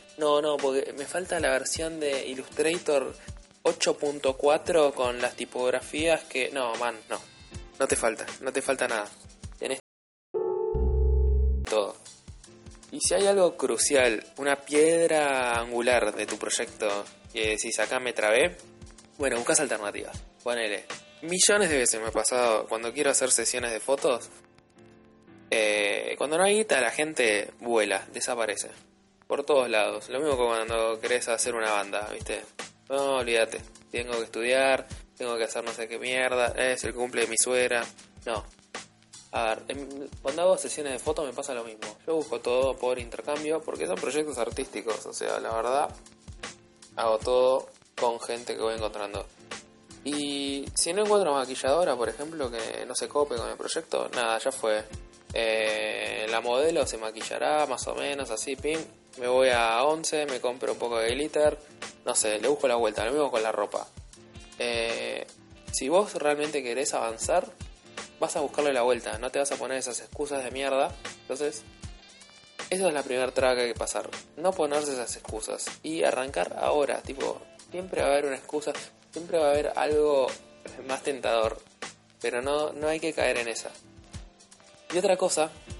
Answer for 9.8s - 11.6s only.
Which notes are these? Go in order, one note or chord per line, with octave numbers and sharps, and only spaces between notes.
F#4 G#4 A4
C2